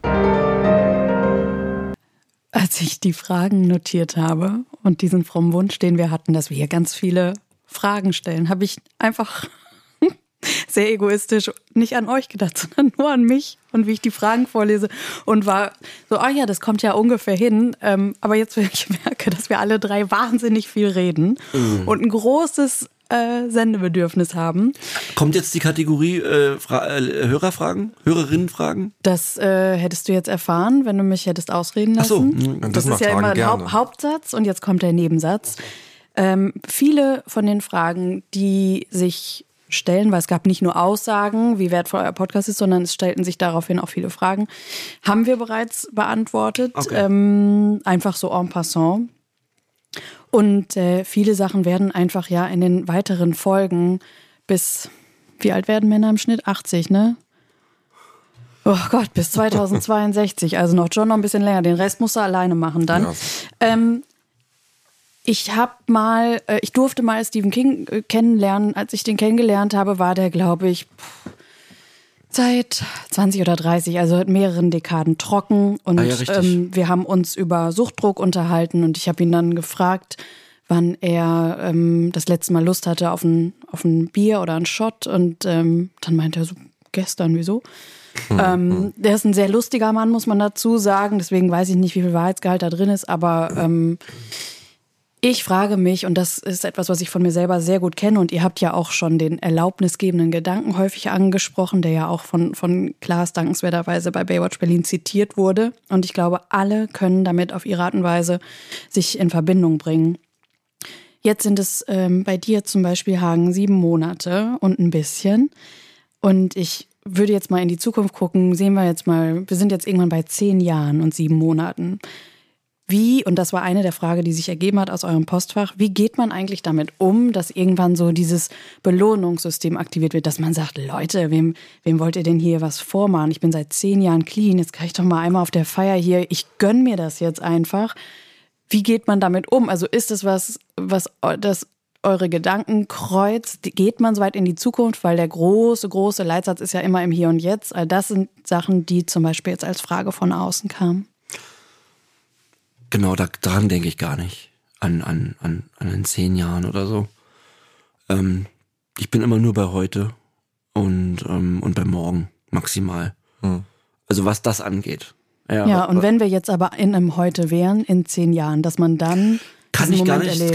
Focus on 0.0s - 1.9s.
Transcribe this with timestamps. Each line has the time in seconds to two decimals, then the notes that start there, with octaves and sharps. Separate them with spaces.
0.04 C2 C3 D#3 G3 C4 A#4
0.14 G4
0.24 A4
0.34 D5
0.64 G2 F3 C4 D#5
0.78 C5
0.94 C5
1.08 A#4
1.23 D2 C3 G3 C5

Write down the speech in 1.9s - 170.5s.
Als ich die Fragen notiert habe und diesen frommen Wunsch, den wir hatten, dass wir hier ganz viele Fragen stellen, habe ich einfach sehr egoistisch nicht an euch gedacht, sondern nur an mich und wie ich die Fragen vorlese und war so, ah ja, das kommt ja ungefähr hin. Ähm, aber jetzt, wenn ich merke, dass wir alle drei wahnsinnig viel reden und ein großes äh, Sendebedürfnis haben, Kommt jetzt die Kategorie äh, äh, Hörerfragen, Hörerinnenfragen? Das äh, hättest du jetzt erfahren, wenn du mich hättest ausreden Ach so, lassen. mhm. das Das ist ja immer ein Haupt gerne. Hauptsatz und jetzt kommt der Nebensatz. Ähm, viele von den Fragen, die sich stellen, weil es gab nicht nur Aussagen, wie wertvoll euer Podcast ist, sondern es stellten sich daraufhin auch viele Fragen, haben wir bereits beantwortet. Okay. Ähm, einfach so en passant. Und äh, viele Sachen werden einfach ja in den weiteren Folgen bis, wie alt werden Männer im Schnitt? 80, ne? Oh Gott, bis 2062. Also noch John noch ein bisschen länger. Den Rest muss er alleine machen dann. Ja. Ähm, ich habe mal, äh, ich durfte mal Stephen King äh, kennenlernen. Als ich den kennengelernt habe, war der, glaube ich, pff, seit 20 oder 30, also seit mehreren Dekaden trocken. Und Ah ja, ähm, wir haben uns über Suchtdruck unterhalten und ich habe ihn dann gefragt, wann er ähm, das letzte Mal Lust hatte auf ein, auf ein Bier oder ein Shot. Und ähm, dann meinte er so, gestern, wieso? Ähm, der ist ein sehr lustiger Mann, muss man dazu sagen. Deswegen weiß ich nicht, wie viel Wahrheitsgehalt da drin ist. Aber ähm, ich frage mich, und das ist etwas, was ich von mir selber sehr gut kenne, und ihr habt ja auch schon den erlaubnisgebenden Gedanken häufig angesprochen, der ja auch von, von Klaas dankenswerterweise bei Baywatch Berlin zitiert wurde. Und ich glaube, alle können damit auf ihre Art und Weise sich in Verbindung bringen. Jetzt sind es ähm, bei dir zum Beispiel, Hagen, sieben Monate und ein bisschen. Und ich würde jetzt mal in die Zukunft gucken, sehen wir jetzt mal, wir sind jetzt irgendwann bei zehn Jahren und sieben Monaten. Wie, und das war eine der Fragen, die sich ergeben hat aus eurem Postfach, wie geht man eigentlich damit um, dass irgendwann so dieses Belohnungssystem aktiviert wird, dass man sagt, Leute, wem, wem wollt ihr denn hier was vormachen? Ich bin seit zehn Jahren clean, jetzt kann ich doch mal einmal auf der Feier hier, ich gönn mir das jetzt einfach. Wie geht man damit um? Also ist es was, was das eure Gedanken kreuzt? Geht man so weit in die Zukunft? Weil der große, große Leitsatz ist ja immer im Hier und Jetzt. All das sind Sachen, die zum Beispiel jetzt als Frage von außen kamen. Genau, da, daran denke ich gar nicht. An, an, an, an den zehn Jahren oder so. Ähm, ich bin immer nur bei heute und, ähm, und bei morgen maximal. Hm. Also was das angeht. Ja, Ja, und wenn wir jetzt aber in einem Heute wären, in zehn Jahren, dass man dann kann ich gar nicht, erlebt.